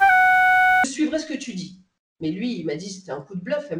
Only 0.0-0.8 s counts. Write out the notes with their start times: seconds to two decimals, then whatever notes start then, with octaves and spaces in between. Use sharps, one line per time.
0.01 G5
0.09 F#5